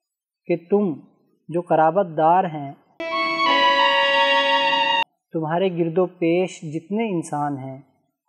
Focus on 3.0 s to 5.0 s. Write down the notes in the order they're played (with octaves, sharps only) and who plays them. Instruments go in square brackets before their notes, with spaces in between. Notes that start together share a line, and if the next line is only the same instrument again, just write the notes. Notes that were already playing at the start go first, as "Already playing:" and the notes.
Already playing: [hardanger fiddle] E4
[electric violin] C#6
[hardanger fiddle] C#4 [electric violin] B5
[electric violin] A#5
A#5